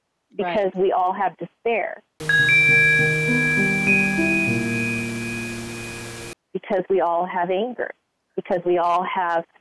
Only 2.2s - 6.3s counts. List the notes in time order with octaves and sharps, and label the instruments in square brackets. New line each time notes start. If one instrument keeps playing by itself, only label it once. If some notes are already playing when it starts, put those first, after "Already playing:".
Already playing: [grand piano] D#3
[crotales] G#6
[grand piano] D#3
[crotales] D7
[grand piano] D#3
D#3
B3
G3
[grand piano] G3 [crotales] D#7
[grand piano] E4
A#2